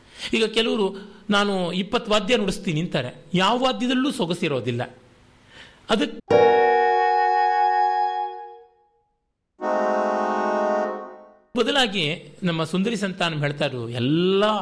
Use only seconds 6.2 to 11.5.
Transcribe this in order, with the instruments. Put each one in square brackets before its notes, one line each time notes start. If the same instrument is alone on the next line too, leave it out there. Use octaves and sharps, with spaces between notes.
[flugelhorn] F#4 [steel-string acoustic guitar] A#4 [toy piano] B4 D5 [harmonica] G#5
[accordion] G#3 A3 C4 D#4 F#4